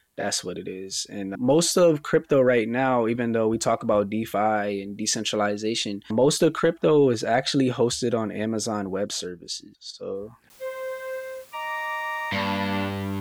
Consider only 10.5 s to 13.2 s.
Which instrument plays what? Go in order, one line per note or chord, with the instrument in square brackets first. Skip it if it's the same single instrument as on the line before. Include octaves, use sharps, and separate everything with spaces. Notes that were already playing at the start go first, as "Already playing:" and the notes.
[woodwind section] C5
D#5 A#5 D6
[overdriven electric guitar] G2 [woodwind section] G3 A#3 D4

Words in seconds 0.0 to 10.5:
That's what it is. And most of crypto right now, even though we talk about DeFi and decentralization, most of crypto is actually hosted on Amazon Web Services. So